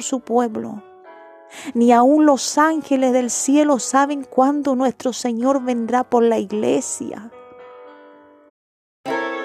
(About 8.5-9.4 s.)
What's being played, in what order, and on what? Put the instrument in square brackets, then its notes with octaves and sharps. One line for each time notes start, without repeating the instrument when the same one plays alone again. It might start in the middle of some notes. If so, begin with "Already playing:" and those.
[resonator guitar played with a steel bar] C4 E4 A#4 [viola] A4 C#5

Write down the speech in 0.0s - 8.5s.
su pueblo. Ni aun los ángeles del cielo saben cuándo nuestro Señor vendrá por la iglesia.